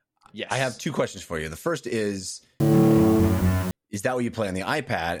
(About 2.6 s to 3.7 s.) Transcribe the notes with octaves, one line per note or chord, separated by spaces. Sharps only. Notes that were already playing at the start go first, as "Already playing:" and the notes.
Already playing: A2 D3
F#3
F#2
F#2
F#2